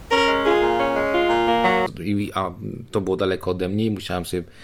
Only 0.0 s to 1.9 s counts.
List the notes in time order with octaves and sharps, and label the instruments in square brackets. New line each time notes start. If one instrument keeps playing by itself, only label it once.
[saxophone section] C#4 [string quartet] A#4
[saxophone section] G#3
[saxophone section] F4 [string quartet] G#4
[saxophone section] A#2
C#4
G#3
F4
A#2
A#3
F#3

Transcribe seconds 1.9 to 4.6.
i, a to było daleko ode mnie i musiałem sobie,